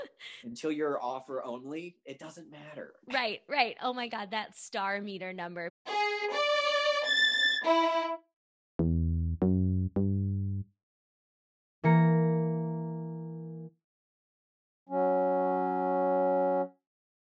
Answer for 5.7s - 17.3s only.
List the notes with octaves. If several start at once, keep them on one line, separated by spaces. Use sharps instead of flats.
G#4
D5
A6
E4
E2
F#2
G2
E3 A#3 A#5 C#7
F#3 C#4